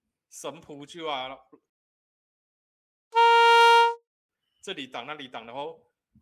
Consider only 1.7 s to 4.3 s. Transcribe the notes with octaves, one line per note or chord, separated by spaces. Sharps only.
A#4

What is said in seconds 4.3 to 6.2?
这里挡那里挡，然后。